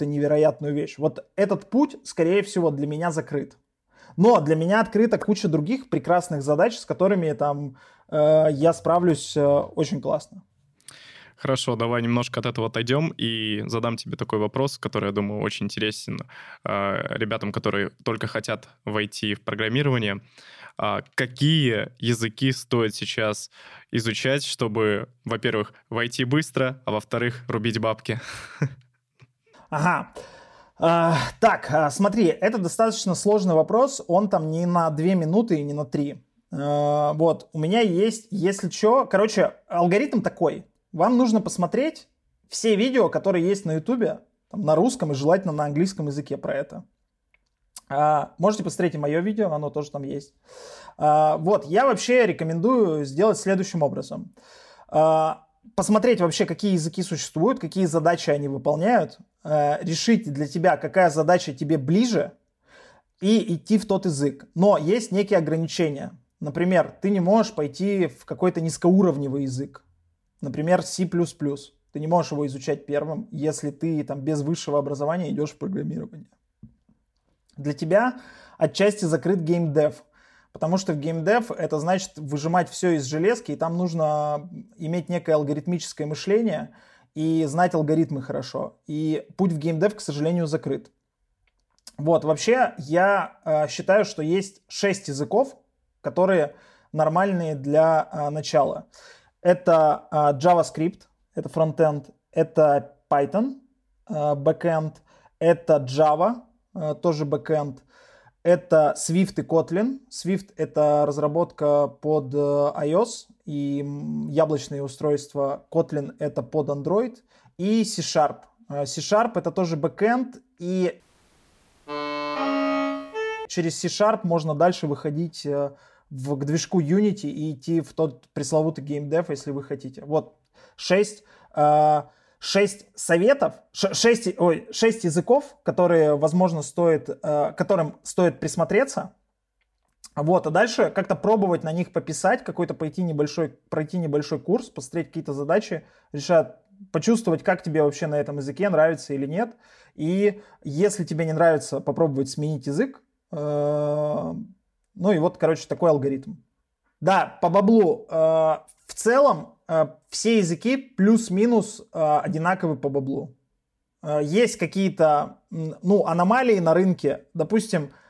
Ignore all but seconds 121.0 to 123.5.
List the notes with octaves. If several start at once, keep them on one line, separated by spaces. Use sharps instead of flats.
D3
C#4 D#5
A4